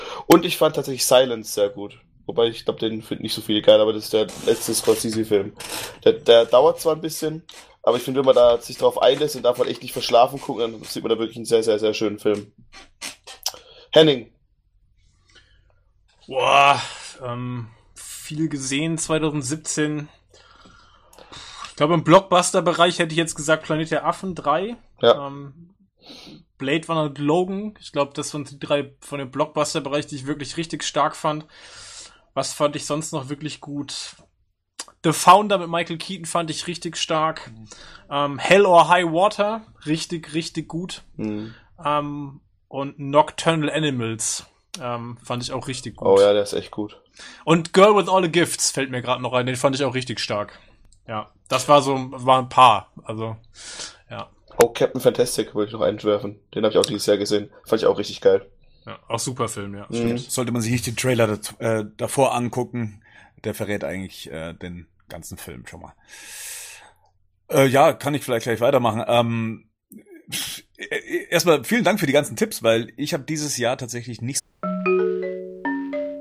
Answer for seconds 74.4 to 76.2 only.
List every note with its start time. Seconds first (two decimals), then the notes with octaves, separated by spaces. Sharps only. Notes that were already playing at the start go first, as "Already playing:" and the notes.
74.63 F#3
74.86 F#4
74.99 A4
75.22 C#5
75.65 C#4
75.93 D5